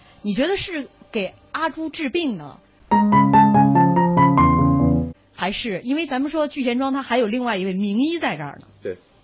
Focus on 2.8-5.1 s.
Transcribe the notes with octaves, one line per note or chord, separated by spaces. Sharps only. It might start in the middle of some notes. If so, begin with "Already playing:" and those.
G#3 A#5
C#3 B5
G#3 A5
C#3 G#5
F3 A5
F3 A#5
C#3 B5
E2 C6
C#3
E2